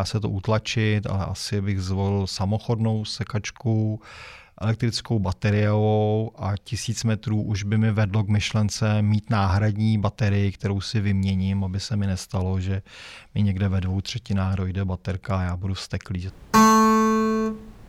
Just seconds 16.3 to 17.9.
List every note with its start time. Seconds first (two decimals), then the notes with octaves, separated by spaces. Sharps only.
16.54 A3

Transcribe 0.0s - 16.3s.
se to utlačit, ale asi bych zvolil samochodnou sekačku, elektrickou bateriovou a tisíc metrů už by mi vedlo k myšlence mít náhradní baterii, kterou si vyměním, aby se mi nestalo, že mi někde ve dvou třetinách dojde baterka a já budu steklý, že